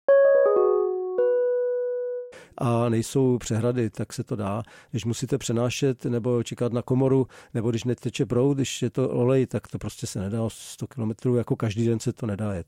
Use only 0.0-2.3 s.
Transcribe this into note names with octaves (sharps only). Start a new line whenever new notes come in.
C#5
D#5
B4
G#4
F#4
B4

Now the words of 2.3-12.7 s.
a nejsou přehrady, tak se to dá. Když musíte přenášet nebo čekat na komoru, nebo když neteče prout, když je to olej, tak to prostě se nedá 100 kilometrů, jako každý den se to nedá jet.